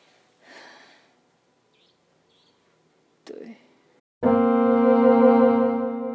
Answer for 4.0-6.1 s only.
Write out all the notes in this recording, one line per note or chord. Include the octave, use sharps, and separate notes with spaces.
A#3 C4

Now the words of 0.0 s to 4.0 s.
对，